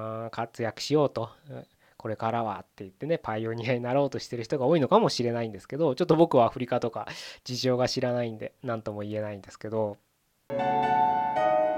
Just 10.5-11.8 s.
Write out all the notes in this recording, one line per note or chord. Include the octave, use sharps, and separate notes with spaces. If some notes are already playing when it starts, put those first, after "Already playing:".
Already playing: C#2 B2 A3 C#4 A4 C#5
F#5 A5
F#5 A5
D#5 F#5